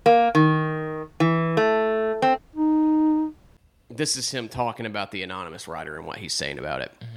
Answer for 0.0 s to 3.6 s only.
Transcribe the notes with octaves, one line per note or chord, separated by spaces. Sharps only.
A#3
D#3
E3
A3
C4
D#4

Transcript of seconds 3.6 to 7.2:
this is him talking about the anonymous writer and what he's saying about it.